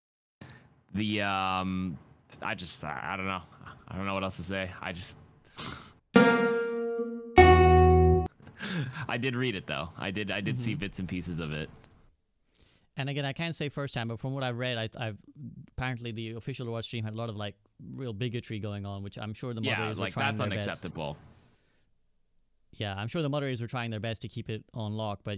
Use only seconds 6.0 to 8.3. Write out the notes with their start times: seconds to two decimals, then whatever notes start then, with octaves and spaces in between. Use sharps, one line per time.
6.16 A#3
7.38 E2 F#4